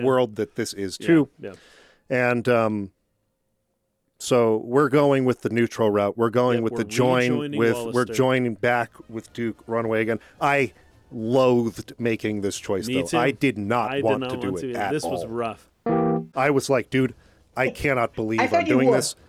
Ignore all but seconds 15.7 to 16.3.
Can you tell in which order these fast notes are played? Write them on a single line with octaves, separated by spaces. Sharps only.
A#3 E3 G4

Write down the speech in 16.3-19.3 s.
I was like, dude, I cannot believe I I'm doing this.